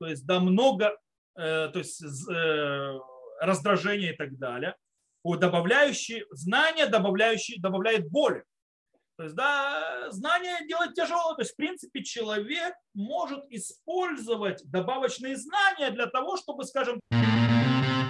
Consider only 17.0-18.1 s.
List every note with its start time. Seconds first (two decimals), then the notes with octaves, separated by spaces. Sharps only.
17.12 A#2
17.22 A2
17.36 A#2
17.49 A#2
17.62 C3
17.82 C3